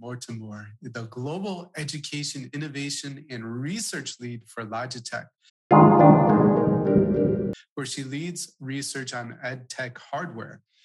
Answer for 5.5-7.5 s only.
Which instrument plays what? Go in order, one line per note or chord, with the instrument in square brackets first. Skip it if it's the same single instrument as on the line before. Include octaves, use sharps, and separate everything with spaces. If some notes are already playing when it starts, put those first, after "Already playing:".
[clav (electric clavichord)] D#3 G#3 D4 F4
D#3 G#3 D4 F4
G#3 D#4 A#4
G#3 D#4 A#4
G3 D4 G4 A#4
G3 D4 G4 A#4